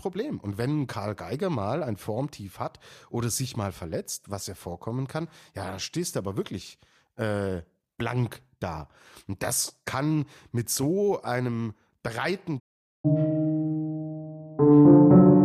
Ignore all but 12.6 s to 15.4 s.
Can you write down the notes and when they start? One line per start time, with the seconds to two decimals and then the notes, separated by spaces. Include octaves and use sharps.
13.04 D#3
14.59 D3
14.85 F3
15.11 F#3